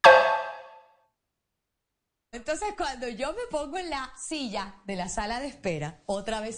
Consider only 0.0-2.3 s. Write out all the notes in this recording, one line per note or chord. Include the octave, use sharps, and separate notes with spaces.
C5 E5 G#5 A5 C#6 G6